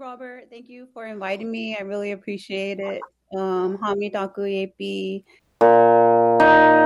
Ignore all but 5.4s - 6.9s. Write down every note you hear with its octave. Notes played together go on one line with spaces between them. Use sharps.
A#2
D#4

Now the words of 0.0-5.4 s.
Robert. Thank you for inviting me. I really appreciate it. Um, Hami Daku Yepi,